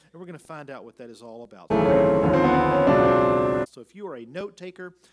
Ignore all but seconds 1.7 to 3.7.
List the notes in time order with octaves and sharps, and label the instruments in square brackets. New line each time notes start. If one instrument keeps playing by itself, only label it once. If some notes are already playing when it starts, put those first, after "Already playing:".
Already playing: [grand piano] G#1 F#2 C#3 E3 A3
C#4
C4
D#2 D3 F3 C#4
C4
B3
C4
C#4
C#2 B2 F#3 D4
C4